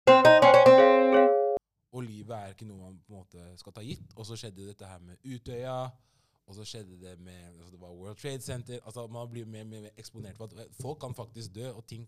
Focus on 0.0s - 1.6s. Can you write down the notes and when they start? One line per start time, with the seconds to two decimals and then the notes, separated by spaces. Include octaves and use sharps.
0.07 C4 C5 G5 C6
0.25 D#4
0.42 C#4 C6
0.45 C5 G5
0.54 C#4
0.66 C4
0.78 G#4 C#5 F5
1.12 G#4 C#5 F5